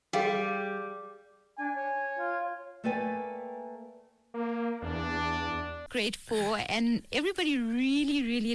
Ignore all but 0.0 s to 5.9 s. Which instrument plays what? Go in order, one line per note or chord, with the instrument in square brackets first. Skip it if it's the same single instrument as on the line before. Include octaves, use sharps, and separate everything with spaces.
[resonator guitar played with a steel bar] G3 [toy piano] G#4 F5 G5
[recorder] D4 [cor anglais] G#5
[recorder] C#5
[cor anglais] F4
[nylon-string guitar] A3 A#3 B4 D5 G5 G#5
[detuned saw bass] A#3
[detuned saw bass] E2 [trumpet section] D4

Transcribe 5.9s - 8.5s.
great for and everybody really really